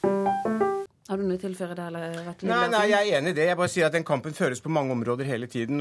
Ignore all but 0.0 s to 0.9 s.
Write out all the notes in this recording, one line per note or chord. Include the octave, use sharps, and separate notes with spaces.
G3
G5
A3
G4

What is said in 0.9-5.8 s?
Har du noe å tilføre der? Vetle? Nei, nei, jeg er enig i det. Jeg bare sier at Den kampen føres på mange områder hele tiden.